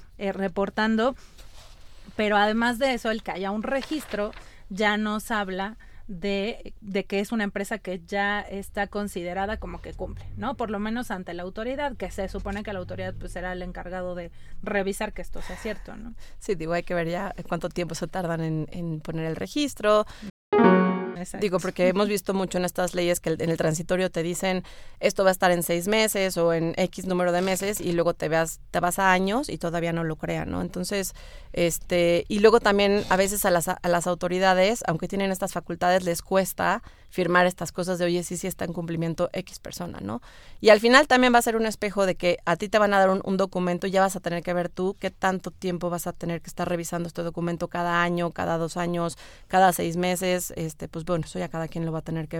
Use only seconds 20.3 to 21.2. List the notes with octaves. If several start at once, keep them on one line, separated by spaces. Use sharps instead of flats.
G#4
A#3
F#3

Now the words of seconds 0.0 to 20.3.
reportando. Pero además de eso, el que haya un registro ya nos habla de, de, que es una empresa que ya está considerada como que cumple, ¿no? Por lo menos ante la autoridad, que se supone que la autoridad pues será el encargado de revisar que esto sea cierto, ¿no? Sí, digo, hay que ver ya cuánto tiempo se tardan en, en poner el registro.